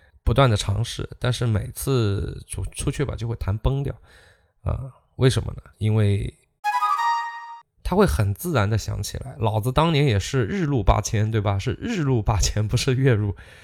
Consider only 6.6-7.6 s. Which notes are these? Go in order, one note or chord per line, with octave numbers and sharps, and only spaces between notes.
G#5
B5
D#6
D6
A#5